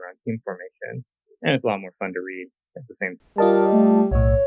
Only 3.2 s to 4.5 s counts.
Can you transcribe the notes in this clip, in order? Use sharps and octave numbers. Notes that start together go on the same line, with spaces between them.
G3 F4 A#4 D#5 A5
A3
B1 A2 C#5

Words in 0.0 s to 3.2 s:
around team formation. And it's a lot more fun to read at the same